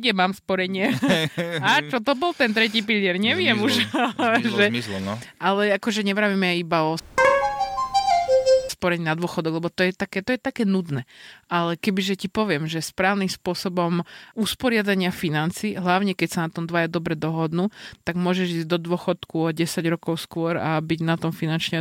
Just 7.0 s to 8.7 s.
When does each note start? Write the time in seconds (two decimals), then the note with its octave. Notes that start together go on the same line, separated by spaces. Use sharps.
7.18 C5 A#5
7.24 C#5 C6
7.42 G#5
7.59 G5
7.77 C6
7.94 G5
8.06 G5
8.11 F5
8.28 C5
8.45 C5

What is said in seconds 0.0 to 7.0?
kde mám sporenie? a čo to bol ten tretí pilier? Neviem zmizlo, už. Zmizlo, že... zmizlo, no. Ale akože nevravíme iba o